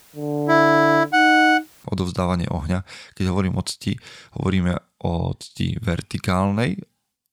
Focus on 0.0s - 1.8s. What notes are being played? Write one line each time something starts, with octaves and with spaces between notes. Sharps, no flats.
D3
E4
D#4 F#5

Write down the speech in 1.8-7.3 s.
odovzdávanie ohňa, keď hovorím o cti, hovoríme o cti vertikálnej,